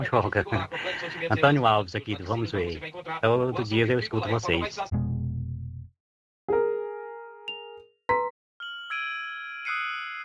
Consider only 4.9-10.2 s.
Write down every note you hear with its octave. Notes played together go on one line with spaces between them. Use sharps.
F1 B2 G#3
G#4 A#4
F7
B4 A#5 C6 B6
F6 F#7
E6 G#6 D7 D#7
D#6 E6 F#6 C7 C#7 D#7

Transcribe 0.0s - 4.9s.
joga. Antônio Alves aqui do Vamos Ver. Todo dia eu escuto vocês.